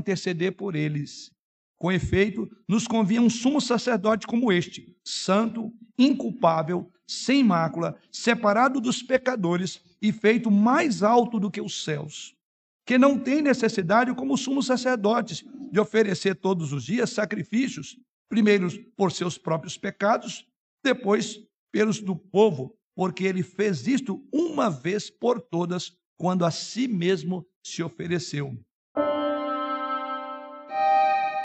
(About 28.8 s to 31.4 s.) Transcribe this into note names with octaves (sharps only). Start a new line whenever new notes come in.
C4 D4
D#5 G5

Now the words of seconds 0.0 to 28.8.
interceder por eles. Com efeito, nos convinha um sumo sacerdote como este, santo, inculpável, sem mácula, separado dos pecadores e feito mais alto do que os céus, que não tem necessidade, como sumos sacerdotes, de oferecer todos os dias sacrifícios, primeiro por seus próprios pecados, depois pelos do povo, porque ele fez isto uma vez por todas, quando a si mesmo se ofereceu.